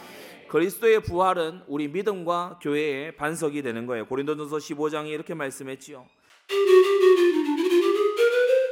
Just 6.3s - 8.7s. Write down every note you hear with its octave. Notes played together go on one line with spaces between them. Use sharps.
G4
F#4
G4
F#4
F4
D#4
D4
E4
F#4
F4
G4
G#4
A#4
B4
C5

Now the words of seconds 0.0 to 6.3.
그리스도의 부활은 우리 믿음과 교회의 반석이 되는 거예요. 고린도전서 15장이 이렇게 말씀했지요.